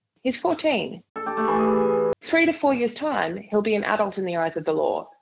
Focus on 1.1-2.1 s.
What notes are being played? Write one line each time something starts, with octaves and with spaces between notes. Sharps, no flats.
A4
G4
A3
E3
G#4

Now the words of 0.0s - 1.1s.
He's 14.